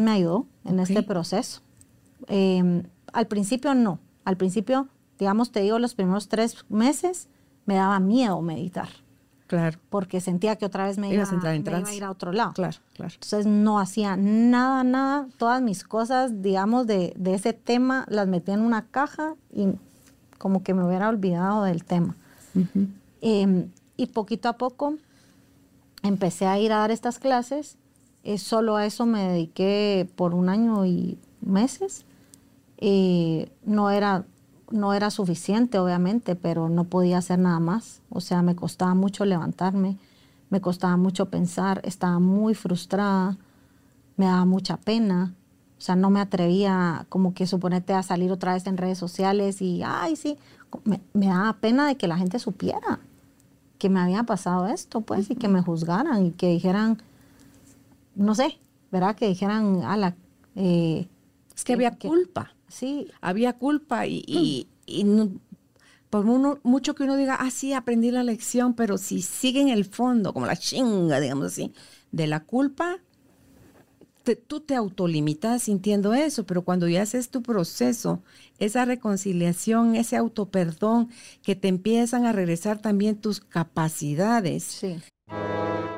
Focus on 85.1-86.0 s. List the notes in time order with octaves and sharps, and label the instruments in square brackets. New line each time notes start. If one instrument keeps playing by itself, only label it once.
[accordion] F2 E3 [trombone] G#2 [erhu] E4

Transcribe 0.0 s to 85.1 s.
me ayudó en Ok. este proceso. Eh, al principio no, al principio, digamos, te digo, los primeros tres meses me daba miedo meditar Claro. porque sentía que otra vez me, iba, a entrar en me iba a ir a otro lado. Claro, claro. Entonces no hacía nada, nada. Todas mis cosas, digamos, de, de ese tema las metía en una caja y como que me hubiera olvidado del tema. Eh, y poquito a poco empecé a ir a dar estas clases. Eh, solo a eso me dediqué por un año y meses. Eh, no, era, no era suficiente, obviamente, pero no podía hacer nada más. O sea, me costaba mucho levantarme, me costaba mucho pensar, estaba muy frustrada, me daba mucha pena. O sea, no me atrevía como que suponete a salir otra vez en redes sociales y, ay, sí, me, me daba pena de que la gente supiera que me había pasado esto, pues, y que me juzgaran y que dijeran, no sé, ¿verdad? Que dijeran, ala, eh, Es que había que- culpa. Sí, Había culpa y, y- y no- por uno- mucho que uno diga, ah, sí, aprendí la lección, pero si sigue en el fondo, como la chinga, digamos así, de la culpa, te- tú te autolimitas sintiendo eso, pero cuando ya haces tu proceso, esa reconciliación, ese autoperdón, que te empiezan a regresar también tus capacidades Sí.